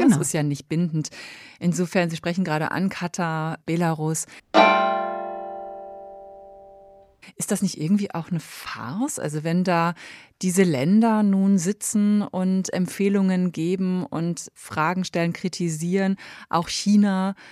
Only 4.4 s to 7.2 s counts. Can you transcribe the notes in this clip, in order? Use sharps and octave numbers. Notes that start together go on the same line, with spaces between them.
G3 A3 F4 A4 G5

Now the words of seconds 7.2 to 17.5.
Ist das nicht irgendwie auch eine Farce? Also wenn da diese Länder nun sitzen und Empfehlungen geben und Fragen stellen, kritisieren, auch China